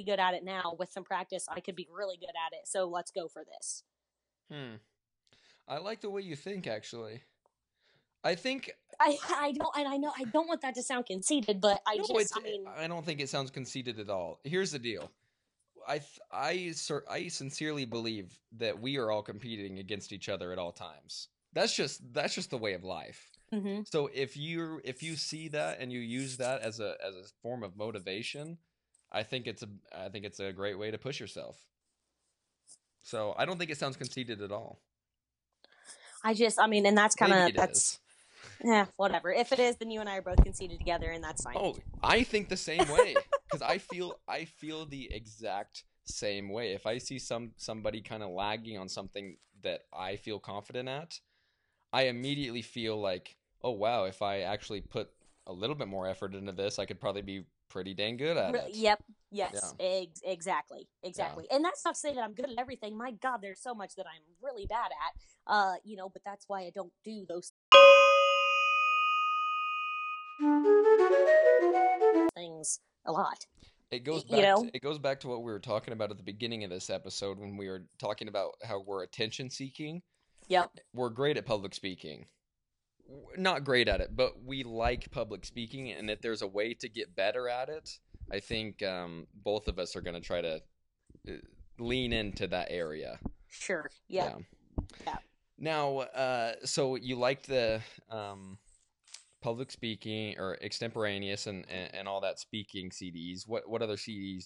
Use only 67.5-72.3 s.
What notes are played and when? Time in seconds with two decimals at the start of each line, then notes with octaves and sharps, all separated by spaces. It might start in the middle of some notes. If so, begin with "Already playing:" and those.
67.72 C#5 C6 D#6 D#7 F7
70.40 D4
70.64 G#4
70.83 A4
70.98 F#4
71.11 C#5
71.26 D#5
71.45 B4
71.60 F4
71.73 F#5
72.00 A4
72.14 E4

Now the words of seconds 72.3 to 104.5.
things a lot. It goes you back. know? To, it goes back to what we were talking about at the beginning of this episode when we were talking about how we're attention seeking. Yep. We're great at public speaking. Not great at it, but we like public speaking, and if there's a way to get better at it, I think um, both of us are going to try to uh, lean into that area. Sure. Yep. Yeah. Now, uh, so you liked the um, public speaking or extemporaneous and, and, and all that speaking CDEs. What what other CDEs